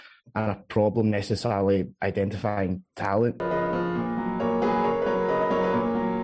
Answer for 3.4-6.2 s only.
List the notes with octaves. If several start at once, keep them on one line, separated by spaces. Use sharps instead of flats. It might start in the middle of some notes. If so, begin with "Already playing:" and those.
Already playing: C#3 F3 A#4 B4 C#5 D#5
C#3 B4 D#5
F3
A#2
F#3
A#2 A#4 C#5
F#3 G#4 B4
C#3 A#4 C#5
B4
F#3 A#4 C#5
C#3 B4 D#5
D#5
F#3 A#4 C#5
B4
A#2 A#4 C#5
F#3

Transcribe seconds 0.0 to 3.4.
a problem necessarily identifying talent.